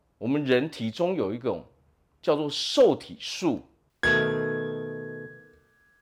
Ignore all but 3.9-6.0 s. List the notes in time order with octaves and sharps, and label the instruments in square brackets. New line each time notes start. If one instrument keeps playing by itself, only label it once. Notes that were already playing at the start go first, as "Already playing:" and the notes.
[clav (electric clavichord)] B2 D#3 A3 [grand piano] G#6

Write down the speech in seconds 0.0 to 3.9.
我们人体中有一种叫做瘦体素，